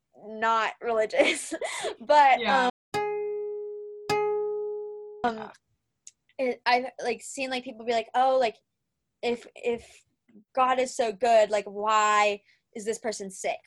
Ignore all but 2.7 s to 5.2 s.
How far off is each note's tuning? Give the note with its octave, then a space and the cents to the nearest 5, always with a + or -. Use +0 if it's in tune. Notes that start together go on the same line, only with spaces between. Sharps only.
G#4 +5
G#4 +15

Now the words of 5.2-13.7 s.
um it, I've like seen like people be like, oh, like if if God is so good, like why is this person sick?